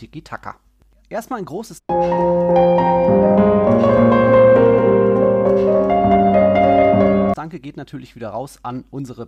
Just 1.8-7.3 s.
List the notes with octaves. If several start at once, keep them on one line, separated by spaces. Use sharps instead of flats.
F3 G#5
A#5
F3
F3
G5
C4 A#5
G2
D#5
G#3
A#2 C#5
C#5
C5
A#2
C5
C4
C5
C4 A#4
A#4
G3
C4
C#5
G3 C#5
D#5
C#4
F5
G2
F5
C#4 D#5
F5
C#4
D#5
G2
C#5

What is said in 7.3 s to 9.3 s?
Danke geht natürlich wieder raus an unsere